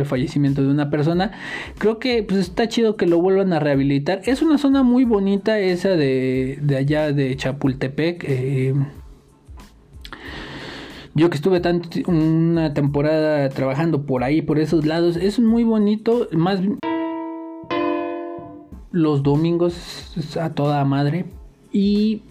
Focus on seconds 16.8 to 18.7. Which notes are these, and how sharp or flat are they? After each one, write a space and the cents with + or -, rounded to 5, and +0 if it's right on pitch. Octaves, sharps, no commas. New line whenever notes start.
E4 -15 A#4 +0
D4 +25 F4 -30 B4 +25